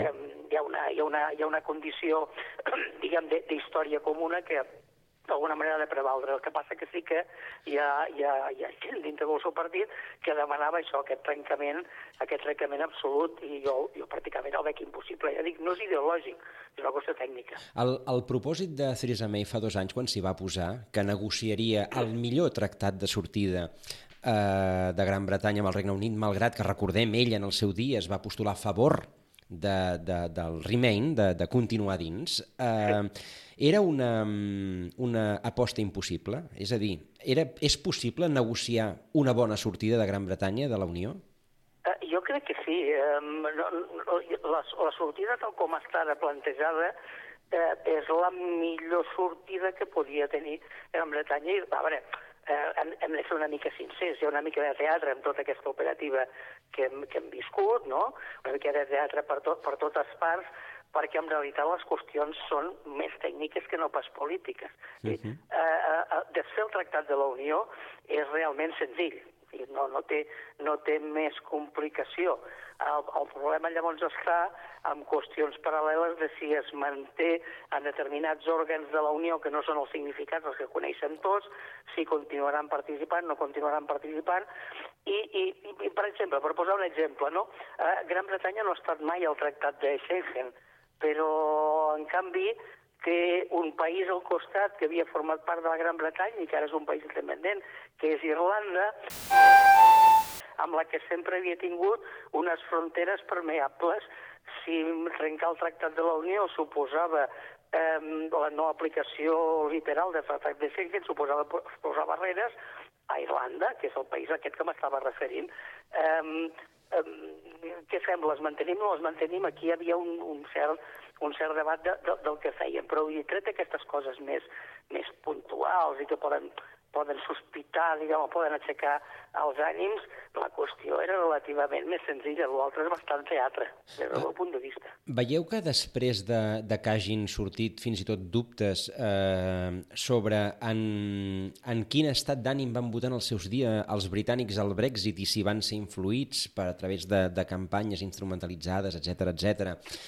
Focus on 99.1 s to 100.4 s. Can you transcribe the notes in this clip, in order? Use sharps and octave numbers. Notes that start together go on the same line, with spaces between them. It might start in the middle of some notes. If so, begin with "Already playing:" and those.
G5
A5